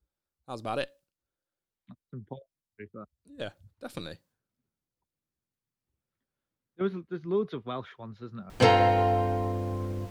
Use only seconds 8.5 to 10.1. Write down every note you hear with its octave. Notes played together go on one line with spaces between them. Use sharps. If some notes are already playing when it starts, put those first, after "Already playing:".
G2 C4 E4 F4 A4 A#5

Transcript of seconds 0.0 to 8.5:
That was about it. it's important. to be fair. Yeah, definitely. There was there's loads of Welsh ones, isn't there?